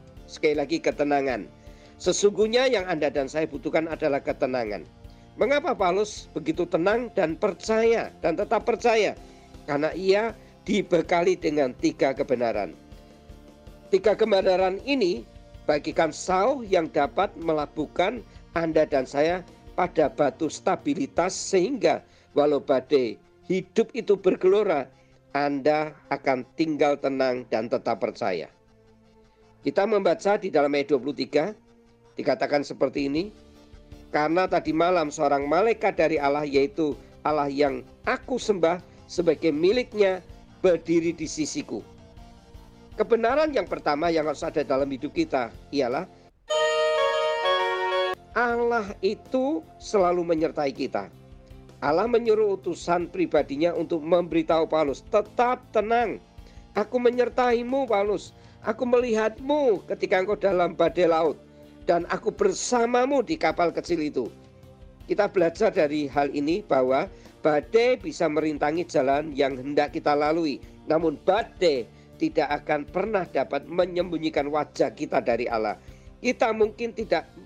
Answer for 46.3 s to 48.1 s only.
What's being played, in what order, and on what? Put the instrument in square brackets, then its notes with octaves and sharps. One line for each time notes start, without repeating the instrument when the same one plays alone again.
[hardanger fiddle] A#4 [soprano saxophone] D#5
[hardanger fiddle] A#4 [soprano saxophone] C#5
[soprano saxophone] D#5
[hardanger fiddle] F#4 [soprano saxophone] C#5
[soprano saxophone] A#4
A#4
C#5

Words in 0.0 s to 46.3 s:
Sekali lagi ketenangan. Sesungguhnya yang Anda dan saya butuhkan adalah ketenangan. Mengapa Paulus begitu tenang dan percaya dan tetap percaya? Karena ia dibekali dengan tiga kebenaran. Tiga kebenaran ini bagikan sauh yang dapat melabuhkan Anda dan saya pada batu stabilitas sehingga walau badai hidup itu bergelora, Anda akan tinggal tenang dan tetap percaya. Kita membaca di dalam ayat 23 dikatakan seperti ini, karena tadi malam seorang malaikat dari Allah yaitu Allah yang aku sembah sebagai miliknya berdiri di sisiku. Kebenaran yang pertama yang harus ada dalam hidup kita ialah